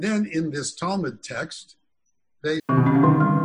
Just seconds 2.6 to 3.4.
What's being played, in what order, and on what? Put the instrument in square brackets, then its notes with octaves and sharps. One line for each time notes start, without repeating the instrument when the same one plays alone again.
[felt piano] C3 [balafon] D#3
[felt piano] B2
[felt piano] C3 [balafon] C#4
[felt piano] C#3
[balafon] D3 [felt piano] D#3
[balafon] G3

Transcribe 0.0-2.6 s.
then in this Talmud text, they